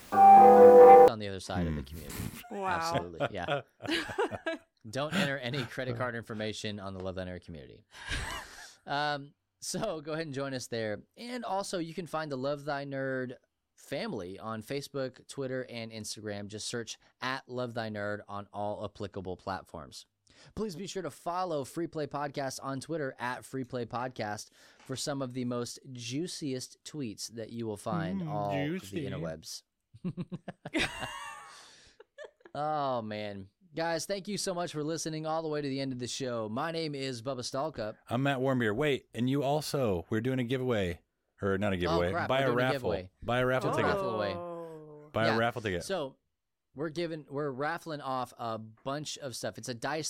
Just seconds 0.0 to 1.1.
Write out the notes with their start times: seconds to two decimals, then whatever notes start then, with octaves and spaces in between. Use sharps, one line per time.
0.12 G#2 G4
0.34 F3 B3 G#4
0.56 G2 B4
0.78 D#3 G3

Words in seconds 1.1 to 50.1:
on the other side of the community. Wow. Absolutely, yeah. Don't enter any credit card information on the Love Thy Nerd community. Um, so go ahead and join us there, and also you can find the Love Thy Nerd family on Facebook, Twitter, and Instagram. Just search at Love Thy Nerd on all applicable platforms. Please be sure to follow Free Play Podcast on Twitter at Free Play Podcast for some of the most juiciest tweets that you will find all juicy. the interwebs. oh man. Guys, thank you so much for listening all the way to the end of the show. My name is Bubba Stallcup. I'm Matt Warmbier. Wait, and you also we're doing a giveaway, or not a giveaway. Oh, crap, Buy a a giveaway. Buy a raffle Doing a ticket. raffle. Oh. Buy Yeah. a raffle ticket. So we're giving we're raffling off a bunch of stuff. It's a Dice